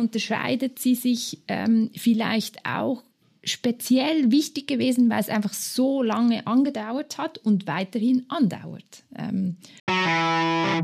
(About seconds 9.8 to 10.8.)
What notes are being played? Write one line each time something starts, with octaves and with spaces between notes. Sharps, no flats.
F#3
E3
G3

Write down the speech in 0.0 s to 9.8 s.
unterscheidet sie sich ähm, vielleicht auch speziell wichtig gewesen, weil es einfach so lange angedauert hat und weiterhin andauert. Ähm,